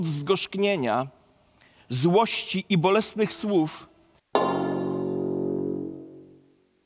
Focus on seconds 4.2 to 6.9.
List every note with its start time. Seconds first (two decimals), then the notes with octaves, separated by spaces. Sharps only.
4.35 F#1 F4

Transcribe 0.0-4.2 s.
zgorzknienia, złości i bolesnych słów,